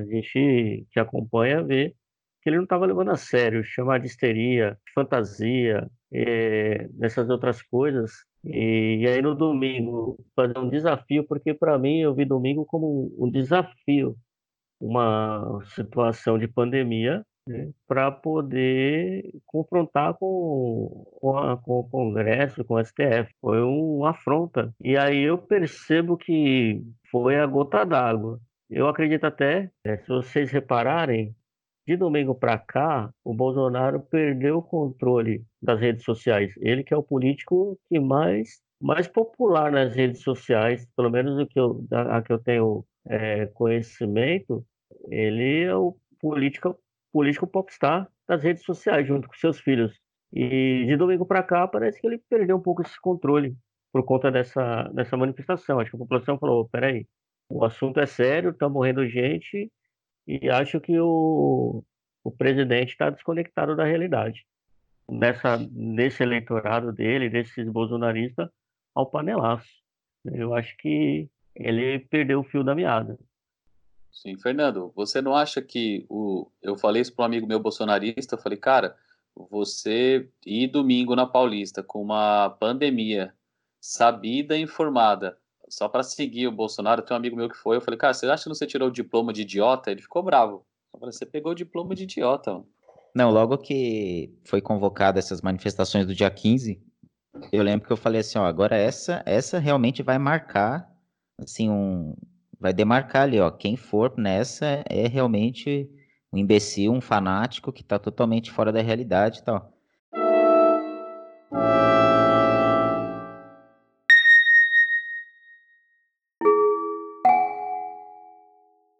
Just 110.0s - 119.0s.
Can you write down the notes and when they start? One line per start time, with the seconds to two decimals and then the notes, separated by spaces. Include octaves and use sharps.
110.15 A3 A#3 D#4 F#4 E5
111.53 A#1 A2 C#4 G4 E5
114.10 A#6
116.41 E4 G#4
117.25 F#5 G#5